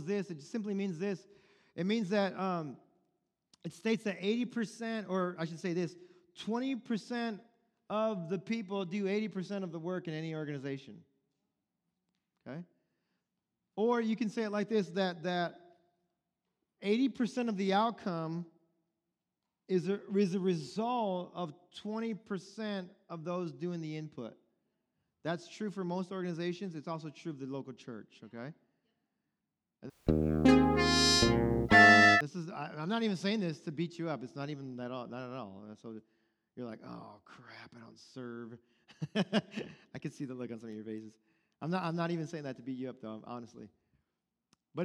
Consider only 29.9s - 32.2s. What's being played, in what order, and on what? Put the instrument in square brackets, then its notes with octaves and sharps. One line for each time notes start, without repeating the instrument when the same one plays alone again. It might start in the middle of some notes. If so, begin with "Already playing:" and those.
[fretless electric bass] D#2
[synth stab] C4 G#4
[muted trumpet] F4
[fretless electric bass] C2 A#2
[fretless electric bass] G#2 [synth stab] A3 [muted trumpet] E5 [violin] F5 A6